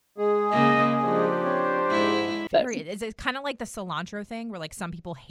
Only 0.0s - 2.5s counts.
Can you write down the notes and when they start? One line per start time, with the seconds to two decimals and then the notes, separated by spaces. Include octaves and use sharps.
0.18 G#3 G#4
0.52 C#3 A#3 D#5
1.03 F3 D4 G4 C5
1.43 C4 C#5
1.87 G#2 G#3 E4